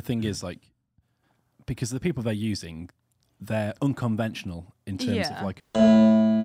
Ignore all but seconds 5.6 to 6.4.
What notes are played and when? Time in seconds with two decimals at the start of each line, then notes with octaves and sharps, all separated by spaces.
5.75 A2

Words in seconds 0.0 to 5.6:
thing is like because the people they're using, they're unconventional in terms Yeah. of like